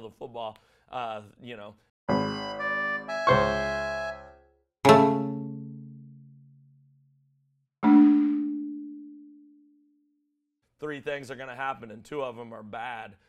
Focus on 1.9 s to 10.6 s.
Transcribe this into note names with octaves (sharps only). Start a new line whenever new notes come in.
G#1 B5
D5
E5 G#5
C#2 C5 C#6
C#3 A3
A3 A#3 D4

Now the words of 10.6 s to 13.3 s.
three things are going to happen and two of them are bad.